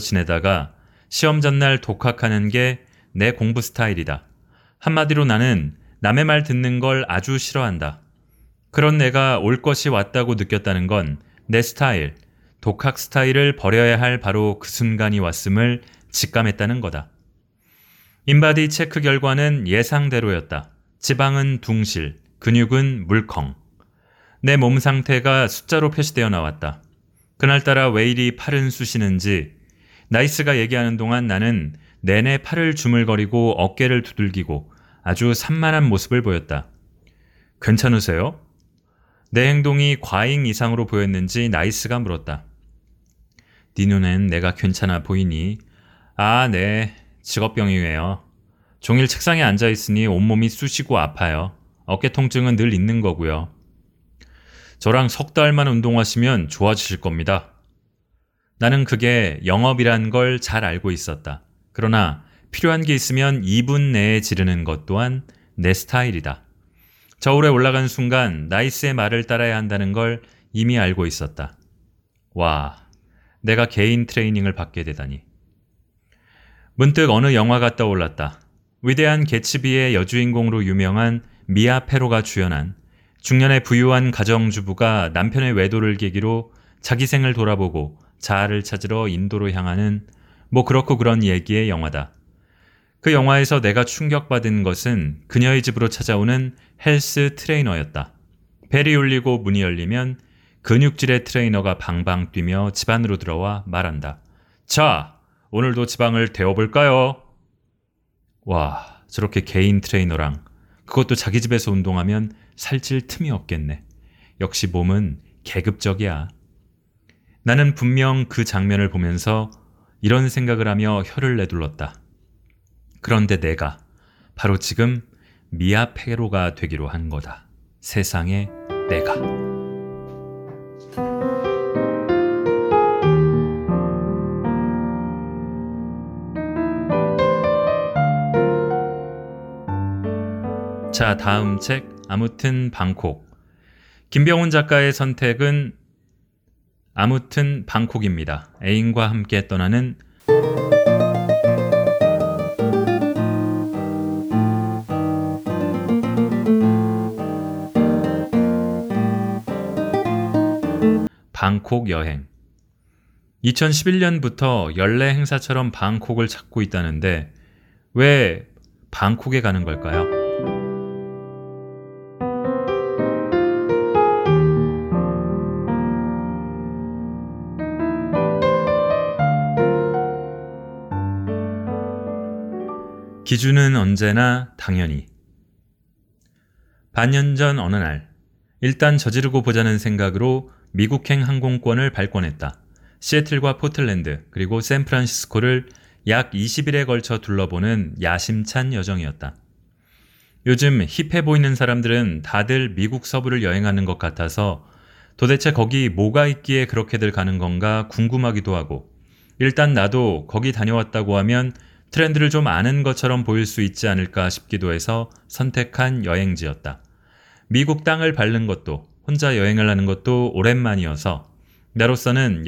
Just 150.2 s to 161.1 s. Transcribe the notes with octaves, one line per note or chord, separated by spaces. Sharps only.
F2 C3 D#3 A4
A#4
C5
D5
A#2 F3 D5
D#5
F5
D#5
A#2 F3 D5
C5
D5
D5
F2 D#3 G3 D#5
D#5
D5
A2 G3 A#4
G4
F4
D4
A2 F3 D#4
G2 D#3 G3
A2 F3
G2 D#3 G3
G2 F3 D#4
D4
C4
A#3
A#2 F3 C4
A#3
G3
A3
A2 F3
G2 D#3 G3
F2 D#3 G3 A#3
C4
F2 D3 F3 A#3
A2 G3
F2 D3 G3 C4
D#4
G4
A2 F3 F4
D#4
F2 D#3 G3 D4
A3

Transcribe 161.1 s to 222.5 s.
방콕 여행. 2011년부터 연례 행사처럼 방콕을 찾고 있다는데 왜 방콕에 가는 걸까요? 기준은 언제나 당연히. 반년 전 어느 날, 일단 저지르고 보자는 생각으로 미국행 항공권을 발권했다. 시애틀과 포틀랜드, 그리고 샌프란시스코를 약 20일에 걸쳐 둘러보는 야심찬 여정이었다. 요즘 힙해 보이는 사람들은 다들 미국 서부를 여행하는 것 같아서 도대체 거기 뭐가 있기에 그렇게들 가는 건가 궁금하기도 하고 일단 나도 거기 다녀왔다고 하면 트렌드를 좀 아는 것처럼 보일 수 있지 않을까 싶기도 해서 선택한 여행지였다. 미국 땅을 밟는 것도 혼자 여행을 하는 것도 오랜만이어서 나로서는